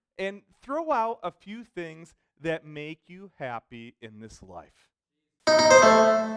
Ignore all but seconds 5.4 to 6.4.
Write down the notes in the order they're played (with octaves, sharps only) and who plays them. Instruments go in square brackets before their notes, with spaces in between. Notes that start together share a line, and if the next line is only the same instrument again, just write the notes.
[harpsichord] D#4
D#4
C5
A3